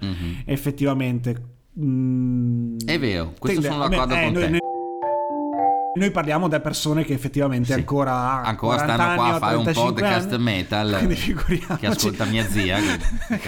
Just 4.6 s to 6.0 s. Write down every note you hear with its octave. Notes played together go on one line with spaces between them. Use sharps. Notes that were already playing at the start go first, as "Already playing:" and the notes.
Already playing: F4 B4 G5
F4
D5 A5
D4
F5
B4 G5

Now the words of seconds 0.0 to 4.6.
Mhm. Effettivamente. Mm, È vero, questo tende- sono d'accordo eh, con noi, te.